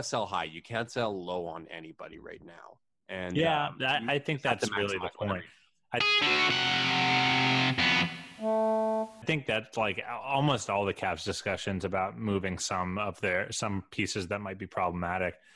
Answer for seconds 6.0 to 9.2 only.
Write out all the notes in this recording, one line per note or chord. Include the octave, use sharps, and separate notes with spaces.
G#4
D3 F#4
C3 F#5
F2 B3
A3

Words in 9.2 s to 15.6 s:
think that's like almost all the Cavs discussions about moving some of their some pieces that might be problematic.